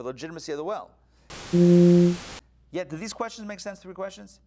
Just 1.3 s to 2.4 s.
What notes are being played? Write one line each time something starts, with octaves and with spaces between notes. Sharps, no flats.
F3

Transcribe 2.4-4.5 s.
Yeah, do these questions make sense? Three questions?